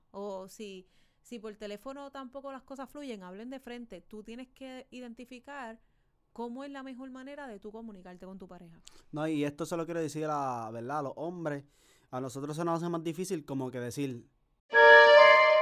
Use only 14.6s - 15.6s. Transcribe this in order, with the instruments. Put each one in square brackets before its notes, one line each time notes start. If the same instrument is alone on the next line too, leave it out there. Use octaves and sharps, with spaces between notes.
[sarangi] A#4 [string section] D5 [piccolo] G#6
[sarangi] D#5 [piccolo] C6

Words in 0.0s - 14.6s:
O si, si por teléfono tampoco las cosas fluyen, hablen de frente. Tú tienes que identificar cómo es la mejor manera de tú comunicarte con tu pareja. No, y esto se lo quiero decir a, ¿verdad? a los hombres. A nosotros se nos hace más difícil como que decir,